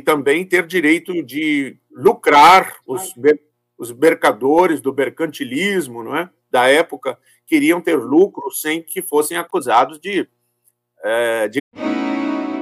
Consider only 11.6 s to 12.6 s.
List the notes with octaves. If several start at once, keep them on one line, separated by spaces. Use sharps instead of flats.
A3 B3 C#4 D#4 E4 F#4